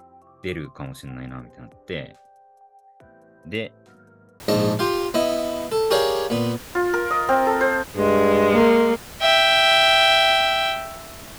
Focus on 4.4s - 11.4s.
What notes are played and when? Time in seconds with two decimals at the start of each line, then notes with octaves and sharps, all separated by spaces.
4.48 A#1 G#2 D#5 A5
4.79 F4 G4 F5
5.14 B3 E4 D#5
5.72 A4
5.91 G4 G#4 A#4 C#5 D5 F5
6.30 A#2 B3
6.75 F4
6.94 A#4
7.11 D#5
7.29 C4
7.47 A4
7.61 C5
7.97 G2 G#3
8.53 A#3
9.22 E5 G5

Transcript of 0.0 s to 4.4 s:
出るかもしれないな、みたいになって、で、